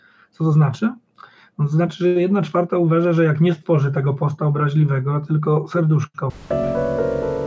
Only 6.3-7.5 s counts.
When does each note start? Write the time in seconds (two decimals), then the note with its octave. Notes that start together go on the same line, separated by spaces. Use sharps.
6.50 D2 C#3 F#3 A#3 D5 E5
6.74 B4 C#5
6.98 A#4 C5
7.22 A4 B4